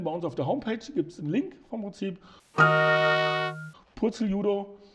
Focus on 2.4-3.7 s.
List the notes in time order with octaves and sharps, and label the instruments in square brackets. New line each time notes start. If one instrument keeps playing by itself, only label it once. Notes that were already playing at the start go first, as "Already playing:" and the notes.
[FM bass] D#3 [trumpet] F#4 [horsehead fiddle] A#4 D#5 [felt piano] D#6 F6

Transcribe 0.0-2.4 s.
Bei uns auf der Homepage gibt es einen Link vom Prinzip.